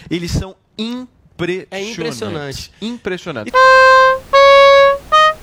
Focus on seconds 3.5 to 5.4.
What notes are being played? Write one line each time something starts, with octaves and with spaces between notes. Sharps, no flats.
C5
C#5
D#5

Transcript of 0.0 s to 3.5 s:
Eles são impressionantes. É impressionante. Impressionantes.